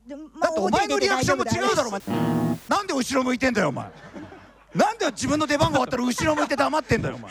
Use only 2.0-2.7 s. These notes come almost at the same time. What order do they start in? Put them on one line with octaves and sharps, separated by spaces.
G2 A#2 D#3 E2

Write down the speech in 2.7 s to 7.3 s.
なんで後ろ向いてんだよお前。なんで自分の出番が終わったら後ろ向いて黙ってんだよお前。